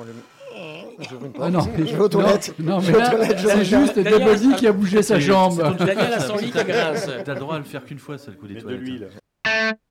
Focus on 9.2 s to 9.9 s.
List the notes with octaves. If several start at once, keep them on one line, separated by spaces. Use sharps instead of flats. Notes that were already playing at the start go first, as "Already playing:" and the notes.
A3